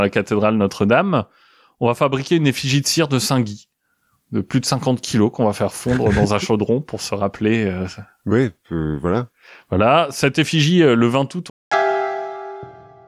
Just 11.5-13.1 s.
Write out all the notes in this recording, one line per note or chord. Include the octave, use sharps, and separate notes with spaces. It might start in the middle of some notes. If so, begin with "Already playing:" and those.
G4 E5 F5 G#5